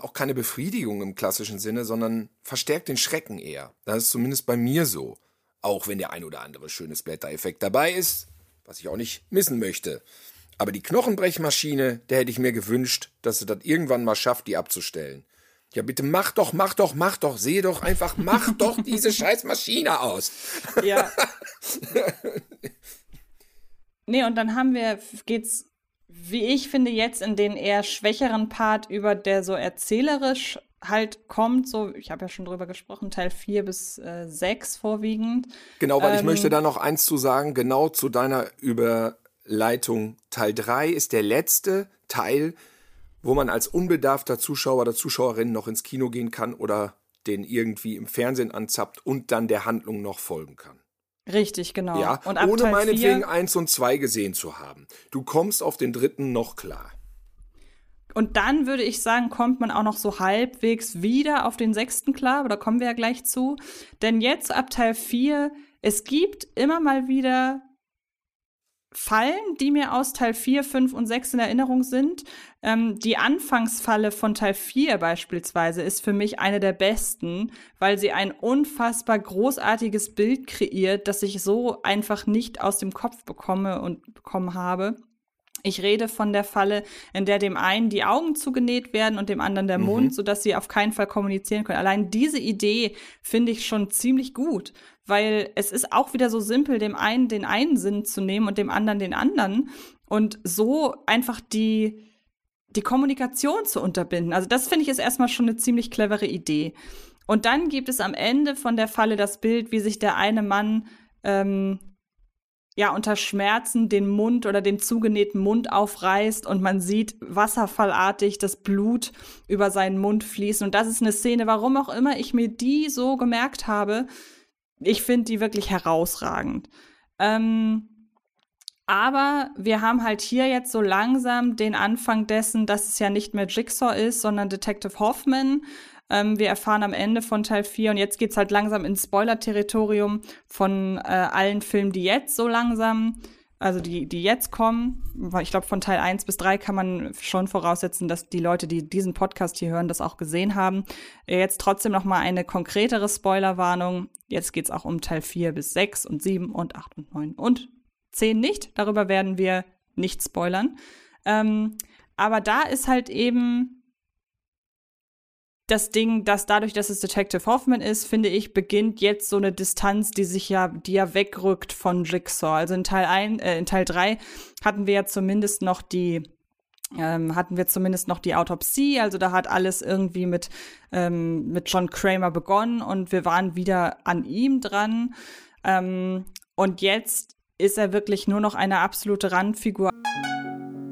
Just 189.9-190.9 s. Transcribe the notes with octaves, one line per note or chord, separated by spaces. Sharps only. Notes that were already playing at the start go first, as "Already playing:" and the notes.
Already playing: A#3
G#5
C#3
F#5
F#3
C#3